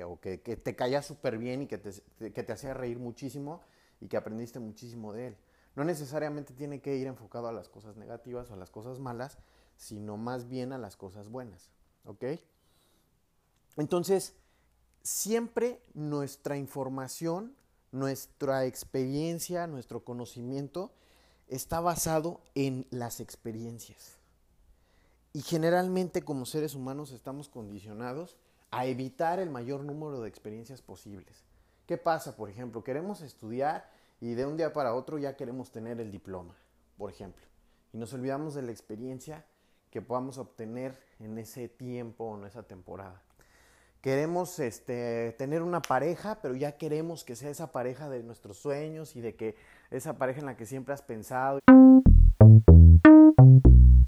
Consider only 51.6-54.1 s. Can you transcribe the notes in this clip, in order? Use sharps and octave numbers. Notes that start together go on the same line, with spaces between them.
C4
E1
A2
E2
D#4
C3
B1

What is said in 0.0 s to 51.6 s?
o que, que te caía súper bien y que te, que te hacía reír muchísimo y que aprendiste muchísimo de él. No necesariamente tiene que ir enfocado a las cosas negativas o a las cosas malas, sino más bien a las cosas buenas. ¿Ok? Entonces, siempre nuestra información, nuestra experiencia, nuestro conocimiento está basado en las experiencias. Y generalmente como seres humanos estamos condicionados a evitar el mayor número de experiencias posibles. ¿Qué pasa, por ejemplo? Queremos estudiar y de un día para otro ya queremos tener el diploma, por ejemplo. Y nos olvidamos de la experiencia que podamos obtener en ese tiempo o en esa temporada. Queremos este, tener una pareja, pero ya queremos que sea esa pareja de nuestros sueños y de que esa pareja en la que siempre has pensado